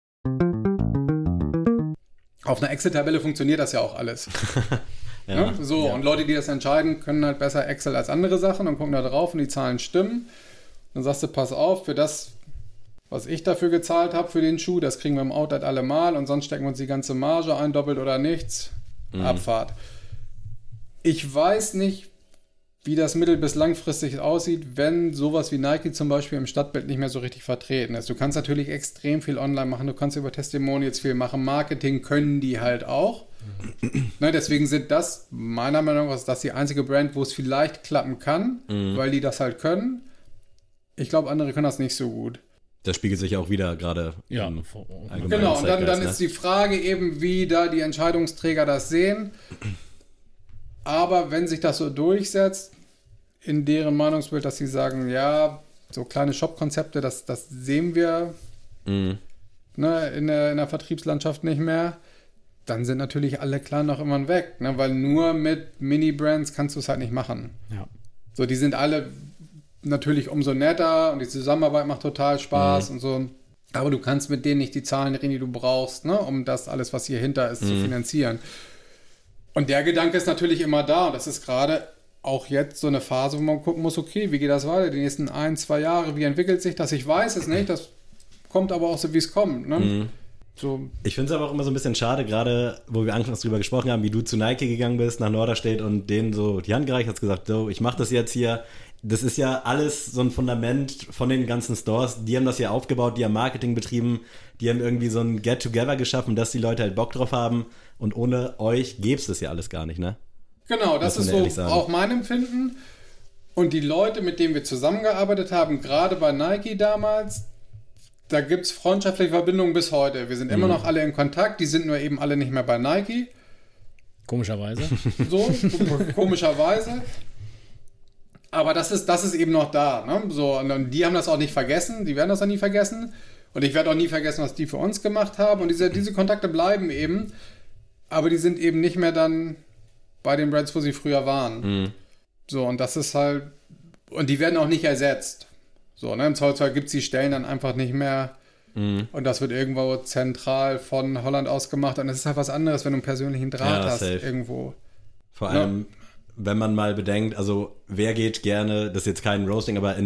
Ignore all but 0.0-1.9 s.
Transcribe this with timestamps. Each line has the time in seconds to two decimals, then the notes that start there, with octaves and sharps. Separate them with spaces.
0.25 C3
0.40 F3
0.53 A2
0.65 G3
0.79 A1
0.95 C#3
1.09 D#3
1.26 F2
1.41 D2
1.54 E3
1.66 A#3
1.79 D#3